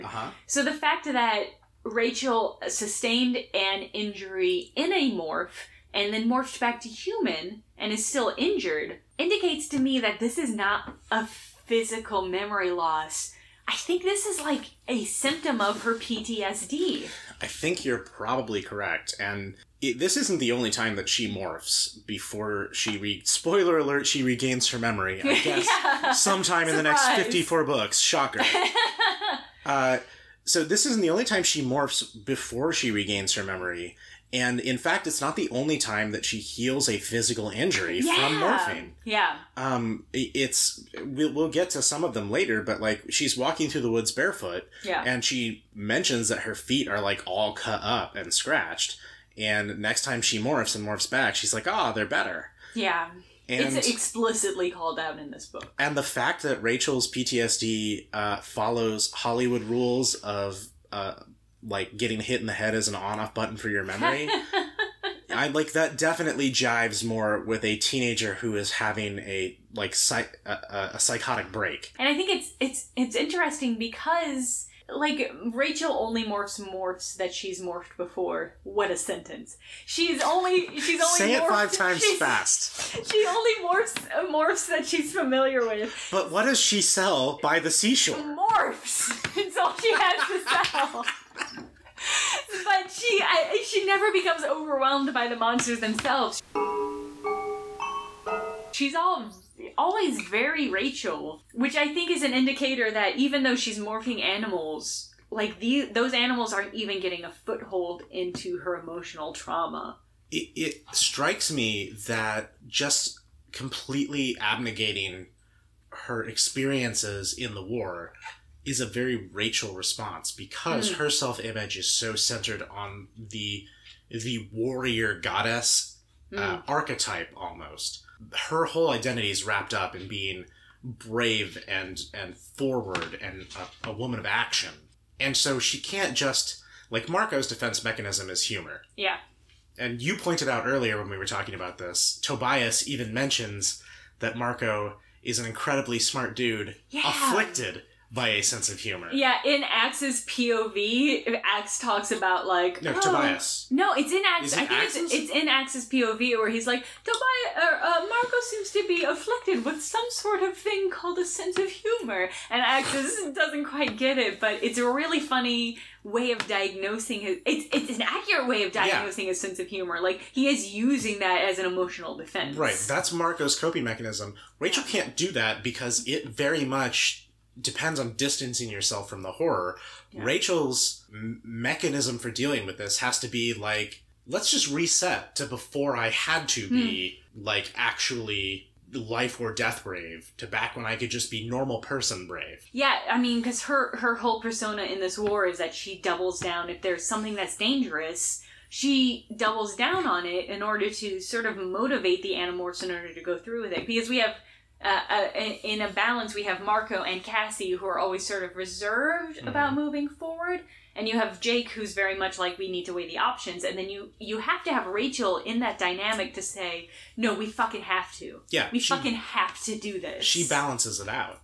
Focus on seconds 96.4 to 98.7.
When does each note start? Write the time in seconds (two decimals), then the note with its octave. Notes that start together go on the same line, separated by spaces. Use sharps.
96.55 D4 G#4 A#4 B5
97.24 G#4 G5
97.80 A#5 C#6
98.26 A4 C5 E5 F#5 A#5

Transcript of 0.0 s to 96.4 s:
Uh-huh. So the fact that Rachel sustained an injury in a morph and then morphed back to human and is still injured indicates to me that this is not a physical memory loss. I think this is like a symptom of her PTSD. I think you're probably correct, and it, this isn't the only time that she morphs before she re. Spoiler alert: she regains her memory. I guess Yeah. sometime in the next 54 books. Shocker. uh, so this isn't the only time she morphs before she regains her memory. And in fact, it's not the only time that she heals a physical injury from morphing. Yeah. Um, it's we'll, we'll get to some of them later, but like she's walking through the woods barefoot, Yeah. and she mentions that her feet are like all cut up and scratched. And next time she morphs and morphs back, she's like, "Ah, they're better." Yeah. And it's explicitly called out in this book. and the fact that Rachel's PTSD uh, follows Hollywood rules of uh, like getting hit in the head as an on-off button for your memory. I like that definitely jives more with a teenager who is having a like psych- a, a, a psychotic break. And I think it's it's it's interesting because like Rachel only morphs morphs that she's morphed before. What a sentence! She's only she's only Say it five times fast. She only morphs morphs that she's familiar with. But what does she sell by the seashore? Morphs. It's all she has to sell. But she I, she never becomes overwhelmed by the monsters themselves.